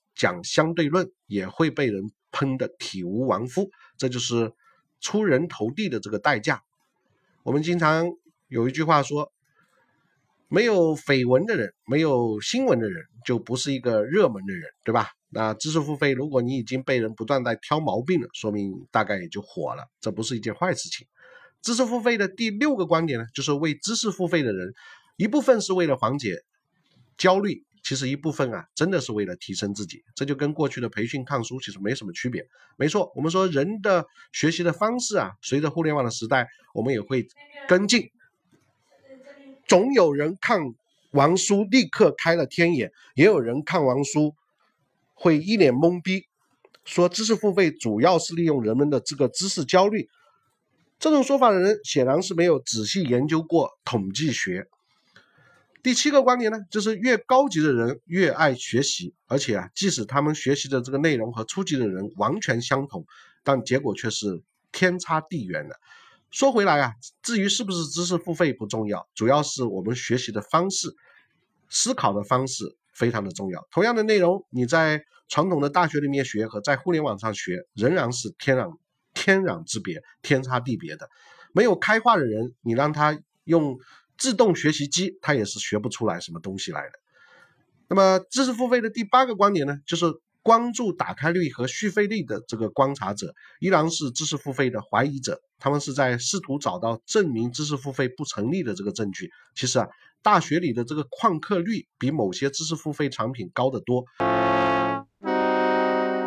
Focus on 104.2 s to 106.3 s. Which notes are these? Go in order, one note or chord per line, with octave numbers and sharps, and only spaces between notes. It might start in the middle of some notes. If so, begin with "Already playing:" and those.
Already playing: A2 F3 A3 C#4
G3 C4 D#4 F#4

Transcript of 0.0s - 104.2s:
讲相对论，也会被人喷得体无完肤。这就是。出人头地的这个代价，我们经常有一句话说：“没有绯闻的人，没有新闻的人，就不是一个热门的人，对吧？”那知识付费，如果你已经被人不断在挑毛病了，说明大概也就火了，这不是一件坏事情。知识付费的第六个观点呢，就是为知识付费的人，一部分是为了缓解焦虑。其实一部分啊，真的是为了提升自己，这就跟过去的培训看书其实没什么区别。没错，我们说人的学习的方式啊，随着互联网的时代，我们也会跟进。总有人看完书立刻开了天眼，也有人看完书会一脸懵逼，说知识付费主要是利用人们的这个知识焦虑。这种说法的人显然是没有仔细研究过统计学。第七个观点呢，就是越高级的人越爱学习，而且啊，即使他们学习的这个内容和初级的人完全相同，但结果却是天差地远的。说回来啊，至于是不是知识付费不重要，主要是我们学习的方式、思考的方式非常的重要。同样的内容，你在传统的大学里面学和在互联网上学，仍然是天壤天壤之别，天差地别的。没有开化的人，你让他用自动学习机，它也是学不出来什么东西来的。那么，知识付费的第八个观点呢，就是关注打开率和续费率的这个观察者，依然是知识付费的怀疑者。他们是在试图找到证明知识付费不成立的这个证据。其实啊，大学里的这个旷课率比某些知识付费产品高得多，